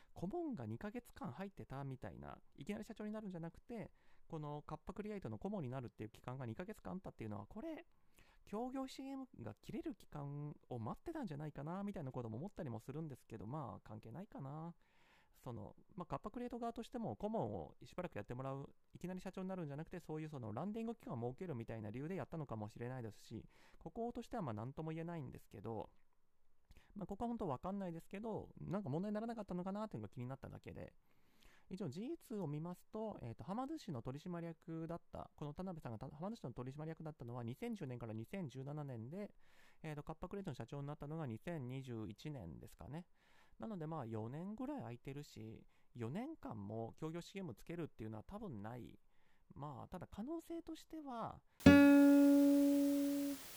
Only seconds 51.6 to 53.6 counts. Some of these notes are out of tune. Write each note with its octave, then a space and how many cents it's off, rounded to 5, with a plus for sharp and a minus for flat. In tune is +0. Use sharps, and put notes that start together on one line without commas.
C#4 +35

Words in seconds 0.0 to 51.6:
顧問が2ヶ月間入ってたみたいな、いきなり社長になるんじゃなくて、このカッパクリエイトの顧問になるっていう期間が2ヶ月間あったっていうのは、これ、協業 CM が切れる期間を待ってたんじゃないかなみたいなことも思ったりもするんですけど、まあ関係ないかな。その、まあ、カッパクリエイト側としても顧問をしばらくやってもらう、いきなり社長になるんじゃなくて、そういうそのランディング期間を設けるみたいな理由でやったのかもしれないですし、こことしてはまあ何とも言えないんですけど、まあ、ここは本当わかんないですけど、なんか問題にならなかったのかなっていうのが気になっただけで、一応事実を見ますと、えーと、浜寿司の取締役だった、この田辺さんが浜寿司の取締役だったのは2010年から2017年で、えーと、カッパクレートの社長になったのが2021年ですかね。なのでまあ4年ぐらい空いてるし、4年間も協業 CM つけるっていうのは多分ない。まあ、ただ可能性としては、